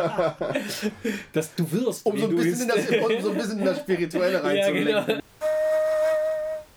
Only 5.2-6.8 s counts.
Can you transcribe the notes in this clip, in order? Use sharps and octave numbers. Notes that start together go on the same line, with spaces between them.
D#5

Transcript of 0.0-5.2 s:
Dass du wirst. Um so, ein bisschen in das, um so ein bisschen in das Spirituelle reinzulenken.